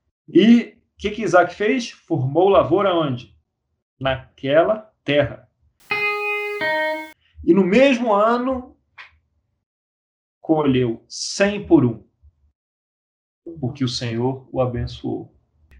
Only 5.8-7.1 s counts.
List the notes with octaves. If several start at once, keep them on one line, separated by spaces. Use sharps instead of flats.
G#4
D#4